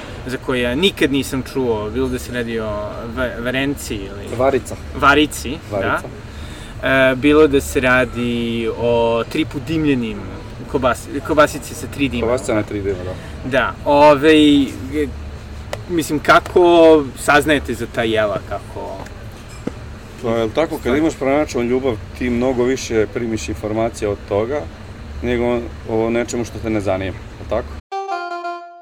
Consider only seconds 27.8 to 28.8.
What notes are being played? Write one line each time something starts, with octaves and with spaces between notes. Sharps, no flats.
G4
G4
F4
F4
F4